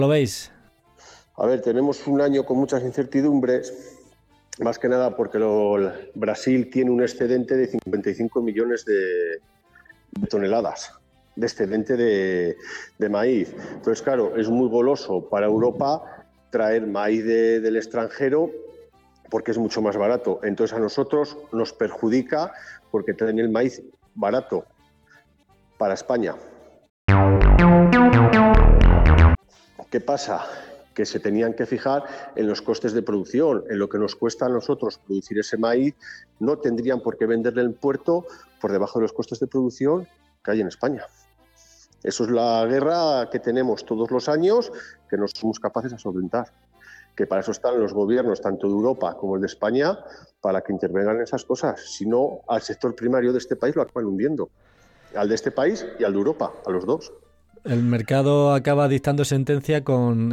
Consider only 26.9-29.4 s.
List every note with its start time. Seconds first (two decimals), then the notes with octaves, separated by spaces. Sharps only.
27.08 G2
27.41 G1
27.59 F3
27.92 B3
28.13 A#2
28.33 A3
28.54 D#1
28.81 F1
29.06 D#2
29.18 E2